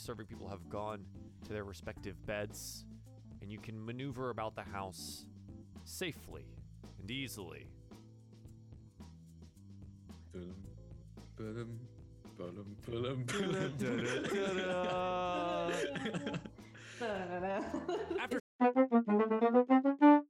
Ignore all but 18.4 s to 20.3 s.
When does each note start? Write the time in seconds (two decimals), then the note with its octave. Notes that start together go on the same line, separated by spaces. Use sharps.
18.61 B3
18.75 C4
18.91 A#3
19.08 G#3
19.19 A3
19.30 A3
19.42 A#3
19.54 B3
19.70 C4
19.85 C#4
20.01 D4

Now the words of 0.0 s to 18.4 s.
serving people have gone to their respective beds, and you can maneuver about the house safely and easily. After